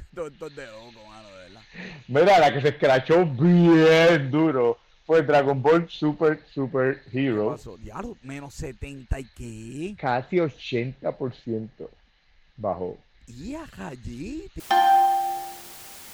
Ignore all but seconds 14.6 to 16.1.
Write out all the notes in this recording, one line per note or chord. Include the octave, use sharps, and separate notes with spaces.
F4 G5 A5